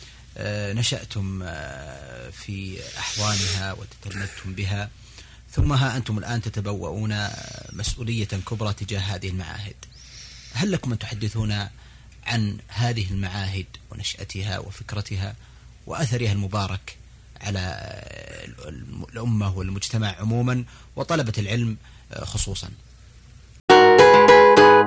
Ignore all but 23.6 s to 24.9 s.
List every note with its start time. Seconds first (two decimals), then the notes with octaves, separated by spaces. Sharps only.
23.70 G#2 F#4 A#4
23.98 G#4 B4
24.14 G#3
24.28 G#4 B4
24.57 G#2 G#4 B4